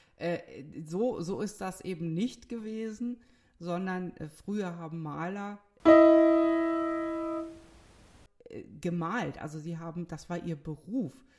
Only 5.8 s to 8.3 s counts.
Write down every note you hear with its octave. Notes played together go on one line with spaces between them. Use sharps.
E4 D#5